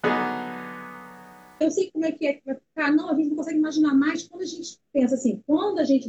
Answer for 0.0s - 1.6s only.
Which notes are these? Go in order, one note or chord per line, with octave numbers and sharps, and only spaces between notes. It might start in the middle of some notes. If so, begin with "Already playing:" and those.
D3 F#3 B3 D#4 G#4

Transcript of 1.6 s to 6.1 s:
Eu sei como é que é que vai ficar. Não, a gente não consegue imaginar mais quando a gente pensa assim, quando a gente